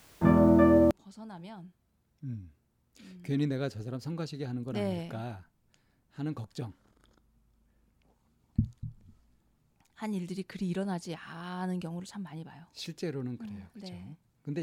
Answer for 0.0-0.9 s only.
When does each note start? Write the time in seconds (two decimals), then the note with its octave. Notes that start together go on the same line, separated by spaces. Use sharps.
0.21 E2 B2 G#3 D5
0.59 D5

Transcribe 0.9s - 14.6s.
벗어나면 음. 음, 괜히 내가 저 사람 성가시게 하는 건 네. 아닐까 하는 걱정. 한 일들이 그리 일어나지 않은 경우를 참 많이 봐요. 실제로는 그래요, 음, 그렇죠. 네. 근데